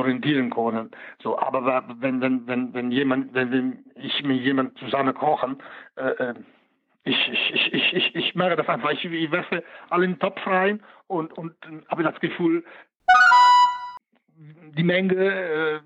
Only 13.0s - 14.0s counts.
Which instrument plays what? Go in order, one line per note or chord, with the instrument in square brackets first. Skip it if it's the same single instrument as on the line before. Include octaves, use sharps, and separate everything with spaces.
[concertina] F#5
D#6
F#6
F6
B5